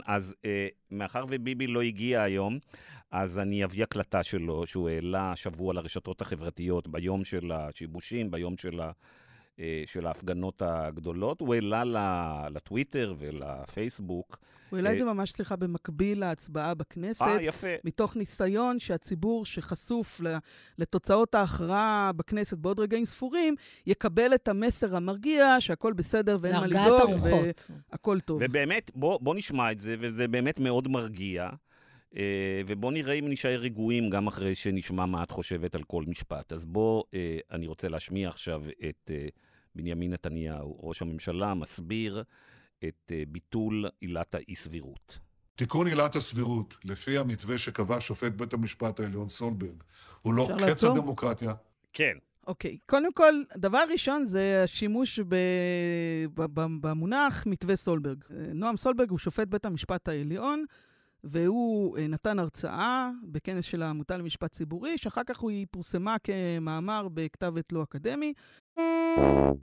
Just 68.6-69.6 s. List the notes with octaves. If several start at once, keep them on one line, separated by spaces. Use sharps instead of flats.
E4
C#2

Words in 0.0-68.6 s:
אז אה, מאחר וביבי לא הגיע היום, אז אני אביא הקלטה שלו, שהוא העלה שבוע לרשתות החברתיות ביום של השיבושים, ביום של ה... אה, של ההפגנות הגדולות, הוא העלה לטוויטר ולפייסבוק. הוא העלה את זה ממש, סליחה, במקביל להצבעה בכנסת. אה, יפה. מתוך ניסיון שהציבור שחשוף לתוצאות ההכרעה בכנסת בעוד רגעים ספורים, יקבל את המסר המרגיע שהכל בסדר ואין מה לדאוג, והכל טוב. ובאמת, בוא, בוא נשמע את זה, וזה באמת מאוד מרגיע. Uh, ובוא נראה אם נשאר רגועים גם אחרי שנשמע מה את חושבת על כל משפט. אז בוא, uh, אני רוצה להשמיע עכשיו את uh, בנימין נתניהו, ראש הממשלה, מסביר את ביטול עילת האי-סבירות. תיקון עילת הסבירות, לפי המתווה שקבע שופט בית המשפט העליון סולברג, הוא לא קץ הדמוקרטיה. כן. אוקיי, okay. קודם כל, דבר ראשון זה השימוש ב... במונח מתווה סולברג. נועם סולברג הוא שופט בית המשפט העליון, והוא אה, נתן הרצאה בכנס של העמותה למשפט ציבורי, שאחר כך היא פורסמה כמאמר בכתב עת לא אקדמי,